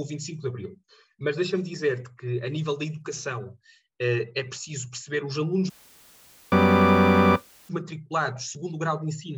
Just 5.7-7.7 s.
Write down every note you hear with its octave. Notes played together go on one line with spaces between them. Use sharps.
F#2 G3 B3 D6